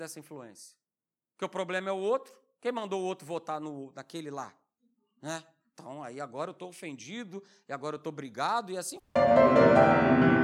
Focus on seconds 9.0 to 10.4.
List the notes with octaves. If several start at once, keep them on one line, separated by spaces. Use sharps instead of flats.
E2 D5 F5
E2
C5 E5
C3
A#4 D5
E3
E2 E5 G5
E2
C3
E3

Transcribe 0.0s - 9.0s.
dessa influência. Que o problema é o outro. Quem mandou o outro votar no, naquele lá? Né? Então, aí agora eu estou ofendido, e agora eu estou brigado, e assim